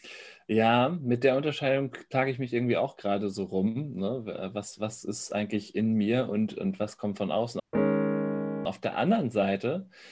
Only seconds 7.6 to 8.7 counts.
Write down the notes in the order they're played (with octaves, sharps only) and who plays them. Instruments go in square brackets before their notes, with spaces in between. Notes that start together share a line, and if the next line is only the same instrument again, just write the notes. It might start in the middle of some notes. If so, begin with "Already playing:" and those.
[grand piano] D#3 G#3 C#4